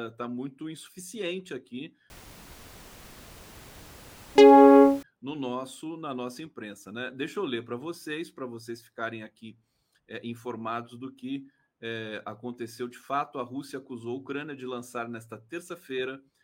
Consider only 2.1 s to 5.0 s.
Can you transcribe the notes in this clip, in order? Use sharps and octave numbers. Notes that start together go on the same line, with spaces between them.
C#4 G#4